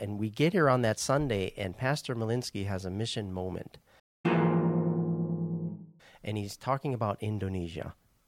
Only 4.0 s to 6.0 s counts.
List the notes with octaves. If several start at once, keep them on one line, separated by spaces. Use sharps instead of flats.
G#2 E3 F3 A#3 F#4